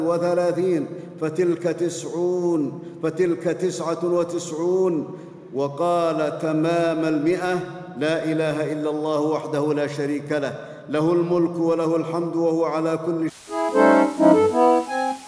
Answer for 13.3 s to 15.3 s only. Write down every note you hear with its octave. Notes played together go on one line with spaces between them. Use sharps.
E4 G#4
G3 A3 C#4 D#4 A4 C5
F3 G#3 C#4 D#4 E4
G2 A4
B3 E4
C4 G#5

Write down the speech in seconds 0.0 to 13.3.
وثلاثين فتلك تسعون فتلك تسعة وتسعون وقال تمام المئة لا إله إلا الله وحده لا شريك له له الملك وله الحمد وهو على كل